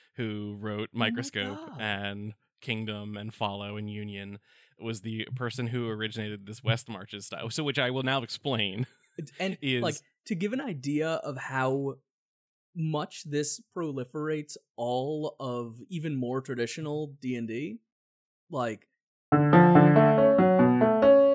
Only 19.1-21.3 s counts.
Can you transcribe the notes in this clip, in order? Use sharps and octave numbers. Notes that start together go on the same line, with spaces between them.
D3
F3
D3
A3
C#4
F#3
B2
A3
C#4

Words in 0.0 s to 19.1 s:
who wrote oh Microscope God. and Kingdom and Follow and Union was the person who originated this West Marches style. So which I will now explain. and Is- like to give an idea of how much this proliferates all of even more traditional D&D like